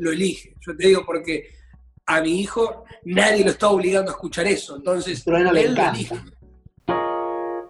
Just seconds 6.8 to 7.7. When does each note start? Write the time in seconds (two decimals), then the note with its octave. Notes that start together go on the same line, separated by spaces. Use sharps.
6.89 F4 G#4 A#4 C#5 D#5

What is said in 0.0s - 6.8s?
lo elige. Yo te digo porque a mi hijo nadie lo está obligando a escuchar eso, entonces él lo elige.